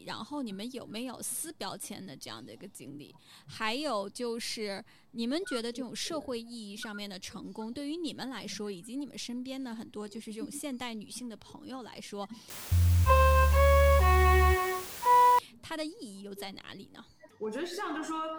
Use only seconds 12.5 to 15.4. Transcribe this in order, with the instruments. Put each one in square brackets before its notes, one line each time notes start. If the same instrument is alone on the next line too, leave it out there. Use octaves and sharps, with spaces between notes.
[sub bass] F2
[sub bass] D2 [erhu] C5
[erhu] C#5
F#4
B4